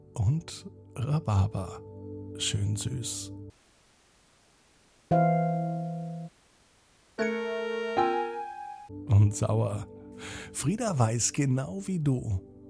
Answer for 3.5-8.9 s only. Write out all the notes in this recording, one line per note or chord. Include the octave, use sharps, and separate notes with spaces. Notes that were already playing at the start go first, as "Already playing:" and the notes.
E3 C5 E5 F5
A3 A#4 F#6 G#6 C#7
B3 F4 G5 G#5 E6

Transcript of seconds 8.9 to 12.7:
und sauer. Frieda weiß genau wie du.